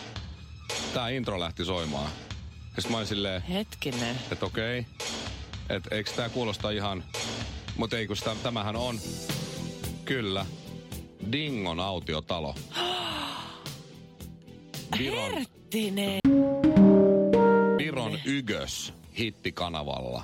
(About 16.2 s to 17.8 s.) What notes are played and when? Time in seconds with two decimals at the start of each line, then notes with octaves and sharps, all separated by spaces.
16.25 C#4
16.64 D#4
16.77 G3
17.33 A#4